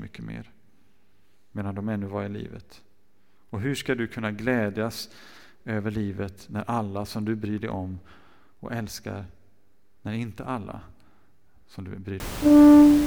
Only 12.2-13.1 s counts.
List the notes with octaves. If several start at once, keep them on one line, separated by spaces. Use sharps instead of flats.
D4